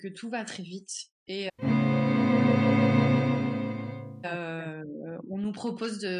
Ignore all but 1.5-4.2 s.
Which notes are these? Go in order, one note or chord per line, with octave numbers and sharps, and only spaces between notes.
A2 C#3 B3 C5